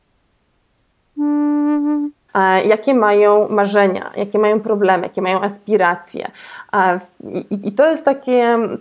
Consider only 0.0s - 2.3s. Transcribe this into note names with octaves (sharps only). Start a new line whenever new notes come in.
D4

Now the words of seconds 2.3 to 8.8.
jakie mają marzenia, jakie mają problemy, jakie mają aspiracje. I to jest takie